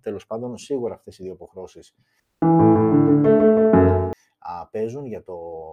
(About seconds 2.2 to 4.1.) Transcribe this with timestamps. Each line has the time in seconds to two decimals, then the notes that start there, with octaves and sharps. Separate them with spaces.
2.42 E3
2.59 A2
2.75 A2
2.91 D3
3.08 D3
3.24 A3
3.40 A3
3.57 A3
3.73 F#2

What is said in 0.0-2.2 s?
Τέλος πάντων, σίγουρα αυτές οι δύο αποχρώσεις